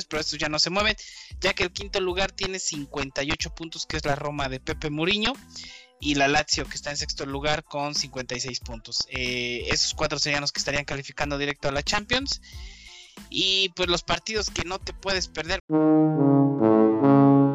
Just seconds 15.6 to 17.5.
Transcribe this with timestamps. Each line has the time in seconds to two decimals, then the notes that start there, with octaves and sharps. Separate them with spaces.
15.71 D#3
16.15 C#3
16.59 A2
17.01 C#3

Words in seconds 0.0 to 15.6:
pero estos ya no se mueven, ya que el quinto lugar tiene 58 puntos, que es la Roma de Pepe Muriño y la Lazio que está en sexto lugar con 56 puntos. Eh, esos cuatro serían los que estarían calificando directo a la Champions. Y pues los partidos que no te puedes perder.